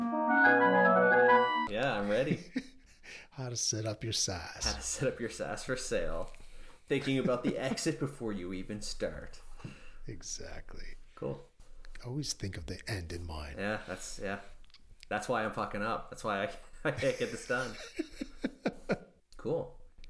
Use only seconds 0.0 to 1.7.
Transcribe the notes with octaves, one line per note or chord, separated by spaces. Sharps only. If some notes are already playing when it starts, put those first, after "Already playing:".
Already playing: A#3
D#4
C#4 F#5
B2 G#5
F#3 B5
G#5
A#3
E5
B2 F#5
B2 G#5
A#3 B5
D#4